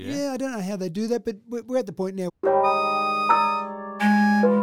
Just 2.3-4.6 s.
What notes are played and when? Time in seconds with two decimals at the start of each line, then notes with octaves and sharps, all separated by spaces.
2.43 G#2 D#3 G3 G4 C#5
2.65 D#6
3.29 C#5 D5 A#5 E6
4.01 G#3 G#5
4.43 E3 F4 B4